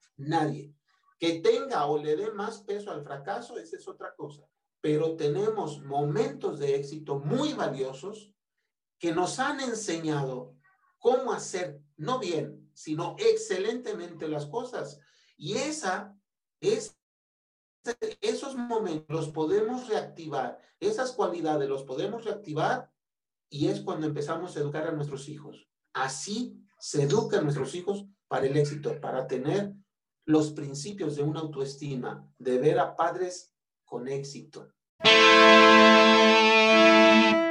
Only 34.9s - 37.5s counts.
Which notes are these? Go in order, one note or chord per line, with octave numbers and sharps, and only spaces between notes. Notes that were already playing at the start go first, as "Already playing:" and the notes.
A3 E4 C5
E4